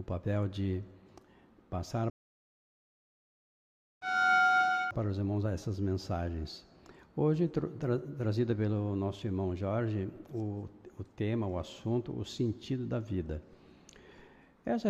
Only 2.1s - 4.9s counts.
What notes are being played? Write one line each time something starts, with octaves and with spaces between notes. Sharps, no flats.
F#5 F6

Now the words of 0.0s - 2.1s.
papel de passar